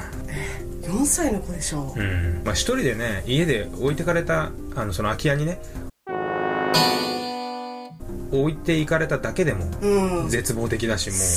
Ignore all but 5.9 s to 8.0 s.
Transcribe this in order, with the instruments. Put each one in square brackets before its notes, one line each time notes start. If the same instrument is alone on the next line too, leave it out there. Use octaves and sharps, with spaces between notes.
[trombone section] G#1 F2 F#4
[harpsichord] B3 D4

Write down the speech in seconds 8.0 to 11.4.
置いていかれただけでも絶望的だし、も